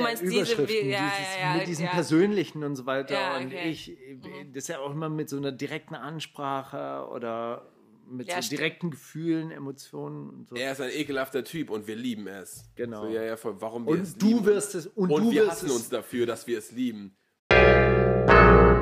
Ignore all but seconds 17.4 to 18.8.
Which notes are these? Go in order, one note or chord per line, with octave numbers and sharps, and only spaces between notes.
B1 G3 F4 G4 G#5
A#1 C3 F#3 G#3 A4